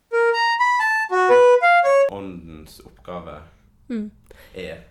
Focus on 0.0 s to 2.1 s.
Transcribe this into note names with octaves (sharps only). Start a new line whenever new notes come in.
A#4
A#5
B5
A5
F#4
B4
F5
C#5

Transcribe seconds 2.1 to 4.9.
åndens oppgave er.